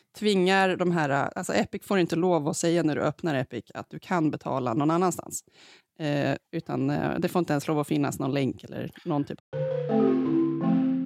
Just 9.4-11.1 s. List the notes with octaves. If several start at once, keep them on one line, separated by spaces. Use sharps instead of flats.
D3 C5
B4
A3 C4 A4
G4
F4
D3 E4
F3 A3 C4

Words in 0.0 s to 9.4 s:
tvingar de här, alltså Epic får inte lov att säga när du öppnar Epic att du kan betala någon annanstans. Eh, utan eh, det får inte ens lov att finnas någon länk eller någon typ